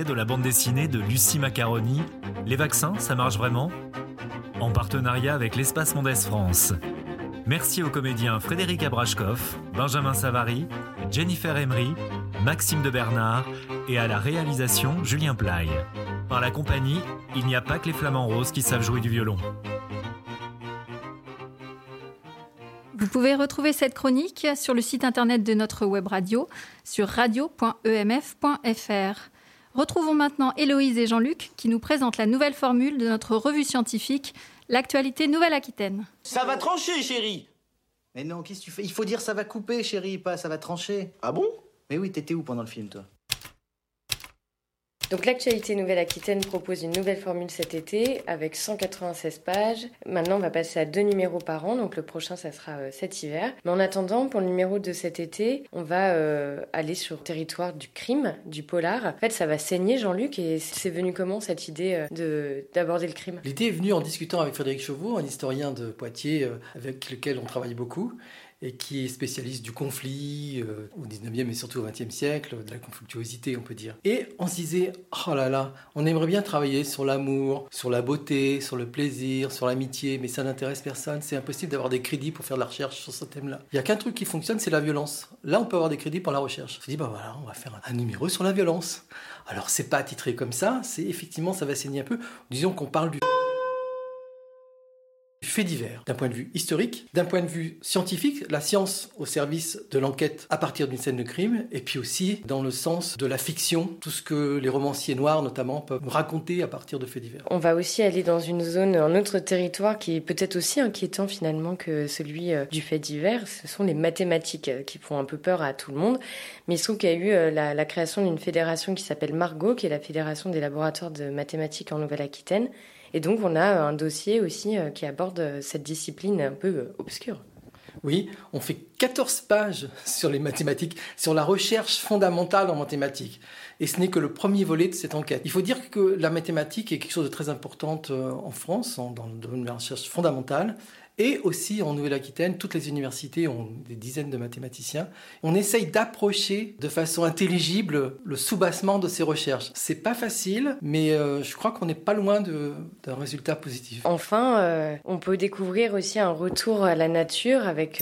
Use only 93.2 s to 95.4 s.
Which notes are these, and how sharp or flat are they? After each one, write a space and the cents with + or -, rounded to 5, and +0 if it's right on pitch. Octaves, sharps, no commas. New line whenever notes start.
C5 -35